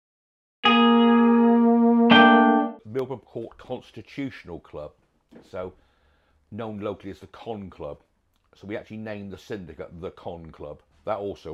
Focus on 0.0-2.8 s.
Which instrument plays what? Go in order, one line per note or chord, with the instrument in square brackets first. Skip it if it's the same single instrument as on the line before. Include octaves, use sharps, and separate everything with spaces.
[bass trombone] A#3 [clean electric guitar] G#4
[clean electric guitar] A3 D4 G5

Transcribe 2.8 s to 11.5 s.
Milborne Court Constitutional Club, so known locally as the Con Club. So we actually named the syndicate the Con Club. That also